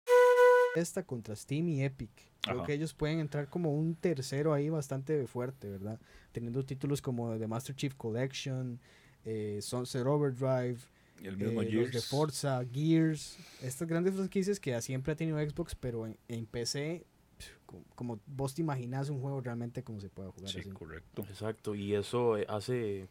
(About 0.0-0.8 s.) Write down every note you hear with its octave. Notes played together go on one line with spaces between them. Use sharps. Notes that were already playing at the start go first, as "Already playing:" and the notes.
B4
B4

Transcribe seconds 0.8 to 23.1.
esta contra Steam y Epic. Creo que ellos pueden entrar como un tercero ahí bastante fuerte, ¿verdad? Teniendo títulos como The Master Chief Collection, eh, Sunset Overdrive, el mismo eh, Gears. de Forza, Gears, estas grandes franquicias que siempre ha tenido Xbox, pero en, en PC como vos te imaginas un juego realmente como se puede jugar. Sí, correcto. Exacto, y eso eh, hace